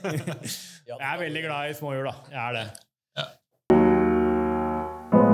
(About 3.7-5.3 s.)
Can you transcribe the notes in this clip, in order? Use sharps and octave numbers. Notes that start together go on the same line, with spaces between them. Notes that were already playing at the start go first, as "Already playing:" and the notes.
Already playing: D#2 D#3 F#3
A2 F3 G#3 B3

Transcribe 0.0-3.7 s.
Jeg er veldig glad i småhjul, da. Jeg er det.